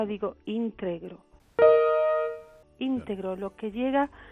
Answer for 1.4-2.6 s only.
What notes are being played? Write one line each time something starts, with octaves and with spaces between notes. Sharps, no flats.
A#4 D#5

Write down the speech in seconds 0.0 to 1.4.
Digo, íntegro,